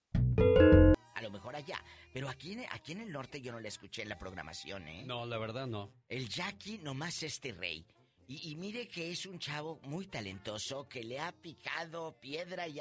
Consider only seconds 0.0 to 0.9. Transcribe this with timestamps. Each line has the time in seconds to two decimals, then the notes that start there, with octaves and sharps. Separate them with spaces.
0.15 B1
0.38 F#2 C4 A4 B4
0.56 F2 D#4 C5
0.72 F1 D#2